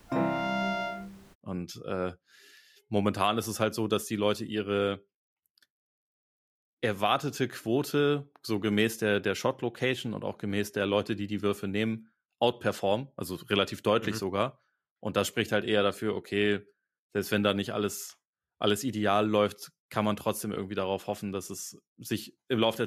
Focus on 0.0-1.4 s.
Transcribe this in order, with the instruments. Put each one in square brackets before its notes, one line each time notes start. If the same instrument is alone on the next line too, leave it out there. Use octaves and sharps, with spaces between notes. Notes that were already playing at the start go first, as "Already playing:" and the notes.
[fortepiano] C3 E3 [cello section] G3 [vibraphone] D5 E5 A#5 [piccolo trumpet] F5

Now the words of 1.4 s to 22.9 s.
Und äh, momentan ist es halt so, dass die Leute ihre erwartete Quote, so gemäß der, der Shot Location und auch gemäß der Leute, die die Würfe nehmen, outperformen, also relativ deutlich mhm. sogar. Und das spricht halt eher dafür, okay, selbst wenn da nicht alles, alles ideal läuft, kann man trotzdem irgendwie darauf hoffen, dass es sich im Laufe der